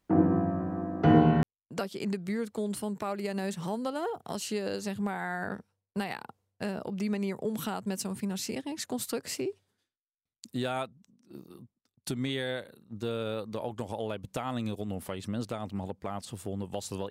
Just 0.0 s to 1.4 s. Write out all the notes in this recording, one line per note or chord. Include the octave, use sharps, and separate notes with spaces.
G#1 F#2 E3
E1 D#2 D#3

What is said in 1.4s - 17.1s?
dat je in de buurt komt van Paulianeus handelen? Als je zeg maar, nou ja, op die manier omgaat met zo'n financieringsconstructie? Ja, te meer de, de ook nog allerlei betalingen rondom faillissementsdatum hadden plaatsgevonden, was dat wel